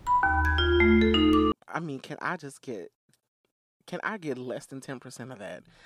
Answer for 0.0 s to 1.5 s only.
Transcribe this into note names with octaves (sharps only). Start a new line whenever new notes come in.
B5
D#2
G#6
F4
A3
A4
D#4
D6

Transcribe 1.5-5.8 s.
I mean, can I just get? Can I get less than ten percent of that?